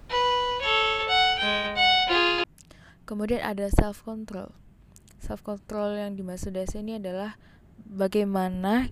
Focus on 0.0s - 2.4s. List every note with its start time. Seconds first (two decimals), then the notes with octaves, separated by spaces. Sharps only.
0.10 B4
0.62 A4 C#5
1.08 F#5
1.39 G#3 G5
1.76 F#5
2.08 F4 G#4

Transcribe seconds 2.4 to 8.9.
Kemudian ada self control. Self control yang dimaksud di sini adalah bagaimana